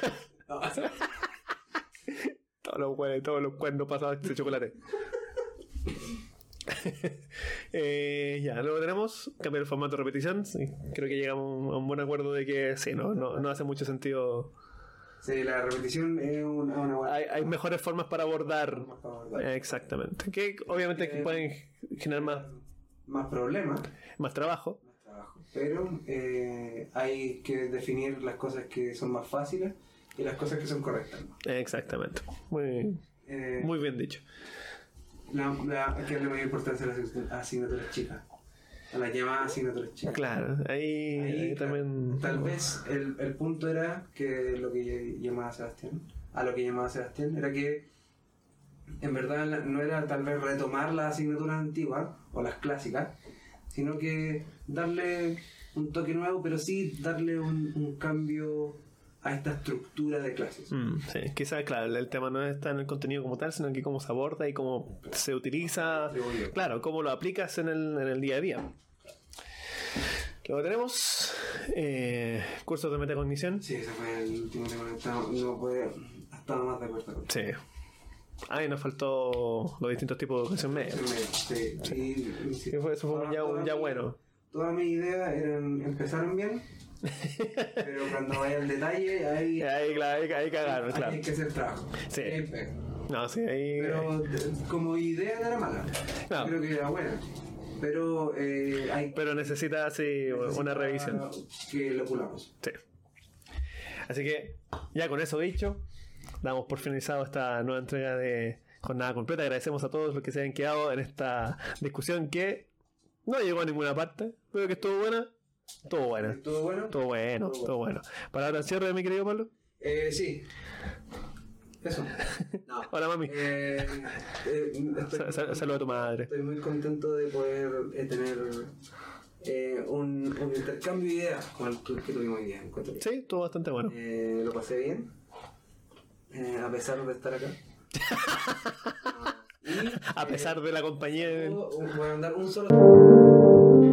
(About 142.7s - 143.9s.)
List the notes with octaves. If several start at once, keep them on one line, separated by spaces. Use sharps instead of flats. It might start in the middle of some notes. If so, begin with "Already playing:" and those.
Already playing: D3 A#3
G3
D3
A#3
D3
G3
D3
C4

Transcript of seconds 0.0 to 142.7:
No, Todos los cuernos, todos los cuernos pasados de chocolate. Eh, ya, luego tenemos cambiar el formato de repetición. Sí, creo que llegamos a un buen acuerdo de que sí, no, no, no hace mucho sentido. Sí, la repetición es una, una buena. Hay, hay mejores formas para abordar. Formas para abordar. Eh, Exactamente. Que obviamente que Eh, pueden generar más, Más problemas, más trabajo. más trabajo. Pero eh, hay que definir las cosas que son más fáciles y las cosas que son correctas. ¿no? Exactamente. Muy, Eh, muy bien dicho. la, la, que es la mayor importancia de las asign- asignaturas chicas. A las llamadas asignaturas chicas. Claro, ahí, Ahí, también. Tal vez el, el punto era que lo que llamaba Sebastián, a lo que llamaba Sebastián, era que en verdad no era tal vez retomar las asignaturas antiguas o las clásicas, sino que darle un toque nuevo, pero sí darle un, un cambio a esta estructura de clases. Mm, sí, quizás, claro, el tema no está en el contenido como tal, sino que cómo se aborda y cómo se utiliza. Claro, cómo lo aplicas en el, en el día a día. Luego tenemos eh, cursos de metacognición. Sí, ese fue el último tema que estaba- no puede estaba más de acuerdo con Sí. Ah, y nos faltó los distintos tipos de educación media. Sí, Sí, eso fue un ya, un ya bueno. Todas mis ideas eran, empezaron bien, pero cuando vaya al detalle, ahí, Ahí, claro, ahí, ahí cagaron, ahí claro. hay que hacer trabajo. Sí. No, sí, ahí. Pero como idea no era mala, No. creo que era buena. Pero eh, hay Pero necesita, sí, una revisión. Que lo pulamos. Sí. Así que, ya con eso dicho, damos por finalizado esta nueva entrega de Jornada Completa. Agradecemos a todos los que se hayan quedado en esta discusión que no llegó a ninguna parte, pero que estuvo buena. Estuvo buena. ¿Todo bueno? Estuvo bueno, Todo estuvo bueno. Palabra al cierre, mi querido Pablo. Eh, sí. Eso. No. Hola, mami. Eh, eh, estoy- Sa- sa- Saluda a tu madre. Estoy muy contento de poder eh, tener eh, un, un intercambio de ideas con el que tuvimos hoy día. Sí, estuvo bastante bueno. lo pasé bien, a pesar de estar acá. Y, A pesar de la compañía. voy a mandar un solo